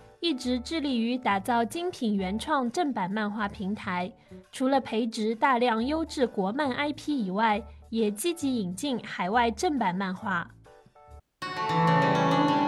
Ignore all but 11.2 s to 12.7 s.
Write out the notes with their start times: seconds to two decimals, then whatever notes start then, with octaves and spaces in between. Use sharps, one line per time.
11.42 F#4
11.56 A3
11.69 E3
11.87 C#3
12.02 G3
12.15 C#4
12.31 D4
12.48 G3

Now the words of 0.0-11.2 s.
一直致力于打造精品原创正版漫画平台。除了培植大量优质国漫 IP 以外，也积极引进海外正版漫画。